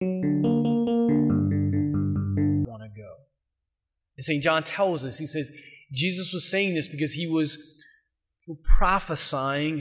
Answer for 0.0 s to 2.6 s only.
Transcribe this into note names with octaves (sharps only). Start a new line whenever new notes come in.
F#3
D3
A#3
A#3
A#3
D3
G2
D3
D3
G2
G2
D3